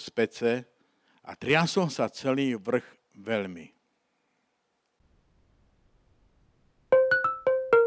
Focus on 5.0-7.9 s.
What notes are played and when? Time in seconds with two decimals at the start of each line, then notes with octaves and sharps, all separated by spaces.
6.92 C5
7.11 F#6
7.24 E6
7.47 C5
7.73 A#4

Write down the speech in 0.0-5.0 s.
z pece a triasol sa celý vrch veľmi.